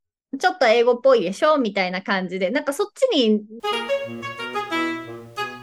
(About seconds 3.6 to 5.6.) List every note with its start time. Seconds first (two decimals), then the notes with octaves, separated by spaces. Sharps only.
3.64 G#4
3.72 A#2 A#4
3.89 C#5
4.06 A#2
4.23 C#5
4.38 B2 A#4
4.55 G#4
4.71 B2 E4
5.05 A#2
5.38 B2 G#4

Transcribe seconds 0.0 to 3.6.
ちょっと英語っぽいでしょみたいな感じで、なんかそっちに